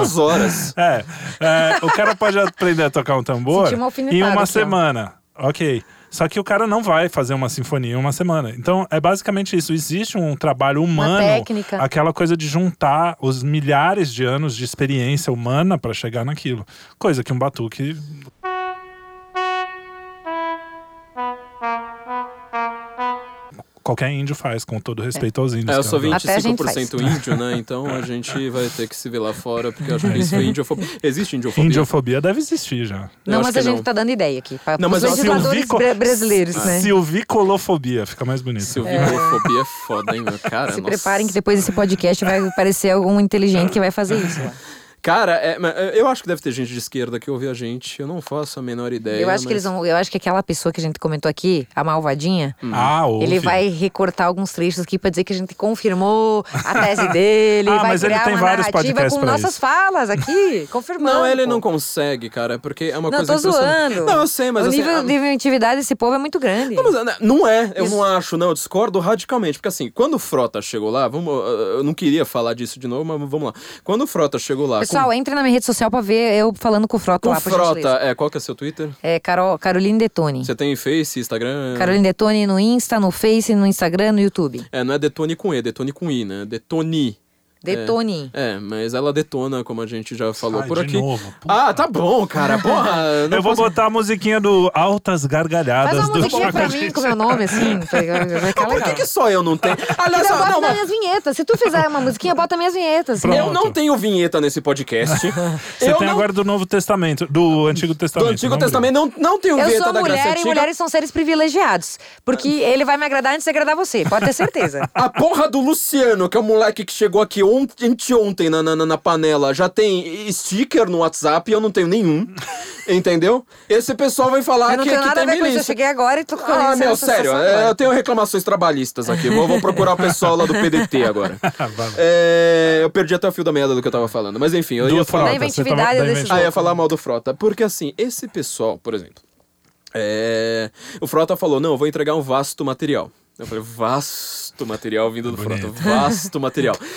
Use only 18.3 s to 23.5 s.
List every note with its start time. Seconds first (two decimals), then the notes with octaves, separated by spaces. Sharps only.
18.44 F#4
19.36 F#4
20.26 E4
21.17 B3
21.62 A#3
22.08 B3
22.53 A#3
22.99 B3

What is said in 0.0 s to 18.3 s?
duas horas. É, é, o cara pode aprender a tocar um tambor uma em uma aqui, ó. semana. Ok. Só que o cara não vai fazer uma sinfonia em uma semana. Então é basicamente isso. Existe um trabalho humano, técnica. aquela coisa de juntar os milhares de anos de experiência humana para chegar naquilo. Coisa que um batuque